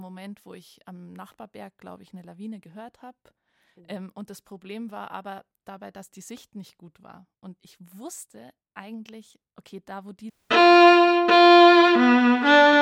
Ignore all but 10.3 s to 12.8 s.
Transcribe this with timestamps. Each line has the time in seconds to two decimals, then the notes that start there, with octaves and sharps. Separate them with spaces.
10.51 F4
11.28 F4
11.99 B3
12.45 D4